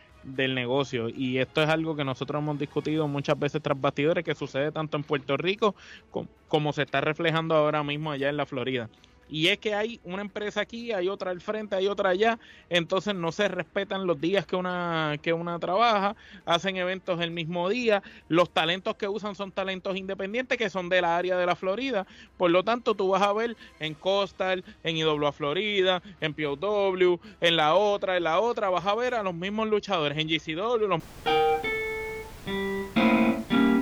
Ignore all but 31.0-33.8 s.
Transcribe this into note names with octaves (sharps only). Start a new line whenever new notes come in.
A#4 G5
A4
G3
A3 A#3 C#4 E4 B4 C5
G3 A#3 C#4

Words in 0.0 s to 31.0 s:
del negocio. Y esto es algo que nosotros hemos discutido muchas veces tras bastidores, que sucede tanto en Puerto Rico como, como se está reflejando ahora mismo allá en la Florida. Y es que hay una empresa aquí, hay otra al frente, hay otra allá, entonces no se respetan los días que una, que una trabaja, hacen eventos el mismo día, los talentos que usan son talentos independientes que son de la área de la Florida, por lo tanto tú vas a ver en Coastal, en IWA Florida, en POW, en la otra, en la otra, vas a ver a los mismos luchadores, en GCW los